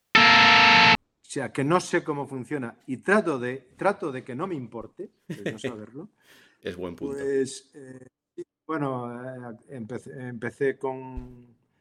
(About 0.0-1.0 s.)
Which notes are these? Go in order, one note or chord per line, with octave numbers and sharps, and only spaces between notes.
A#3 A4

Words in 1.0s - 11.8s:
o sea, que no sé cómo funciona y trato de, trato de que no me importe, de no saberlo. Es buen punto. Pues eh, bueno, eh, empecé, empecé con